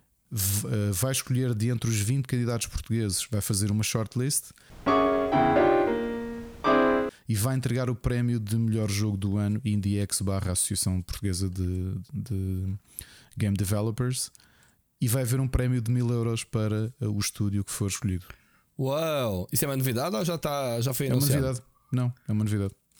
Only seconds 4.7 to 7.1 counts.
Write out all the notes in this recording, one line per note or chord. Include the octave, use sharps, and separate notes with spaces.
F#2 C#4 G#4 C#6 D6
E2 C#3 E4 G5
D4 D#4 F4 G4 C#5
A#3
C4 D4 E4 G#4 C5 D6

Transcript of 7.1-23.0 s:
e vai entregar o prémio de melhor jogo do ano IndieX barra Associação Portuguesa de, de Game Developers e vai haver um prémio de mil euros para o estúdio que for escolhido. Uau! Isso é uma novidade ou já, está, já foi anunciado? É uma novidade. Não, é uma novidade.